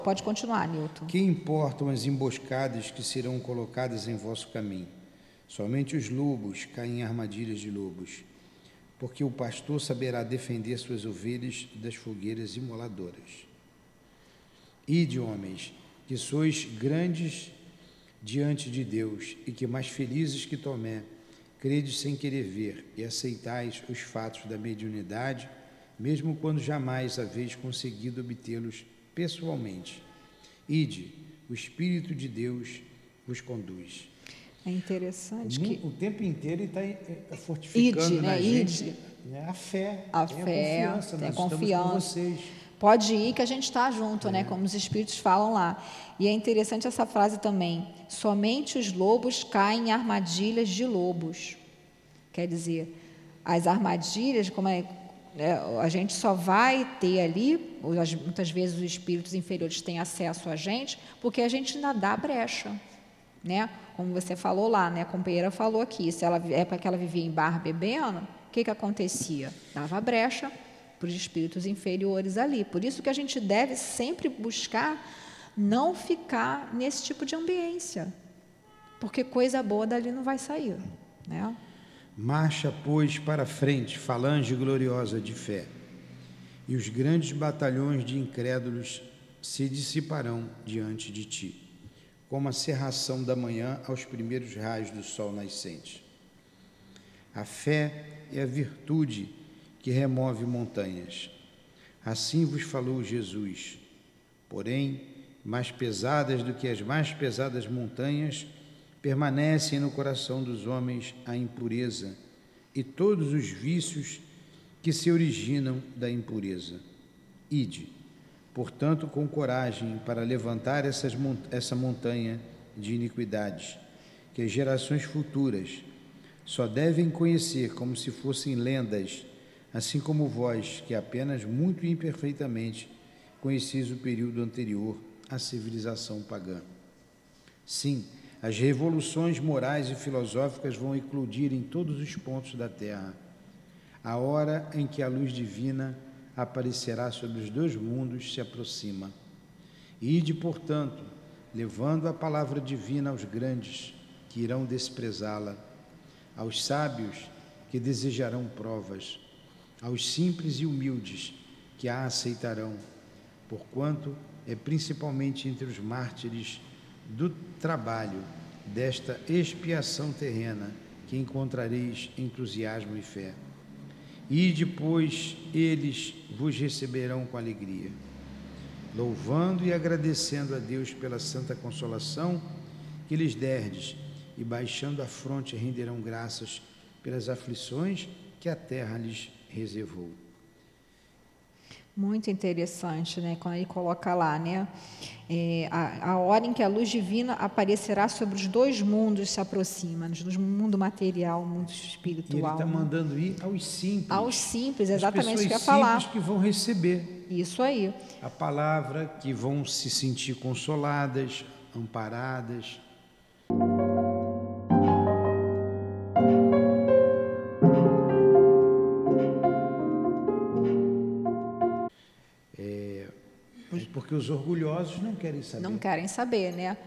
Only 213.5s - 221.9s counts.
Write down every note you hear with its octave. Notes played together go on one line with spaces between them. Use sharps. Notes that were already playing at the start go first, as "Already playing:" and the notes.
Already playing: G2 F3 A#3 F4
F4
C#5
F5
G2 F3 C4 G5
G#5
D#5
D#5
A#2 G3 C4 F5
C#5
C5
C#3 F3 G#3 C4
G#4
G4
F4
C#3 G#3 C4 F4
F4
D#4
F4
G#4
A#2 G3 A#3
F4
F4